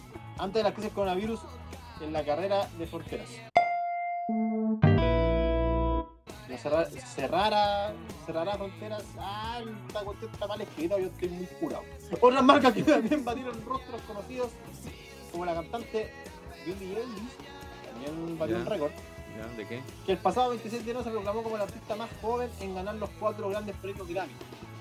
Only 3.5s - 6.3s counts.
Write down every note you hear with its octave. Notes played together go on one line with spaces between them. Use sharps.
F5
A3
G2 D#3 A#3 G4
A#1 E4 B4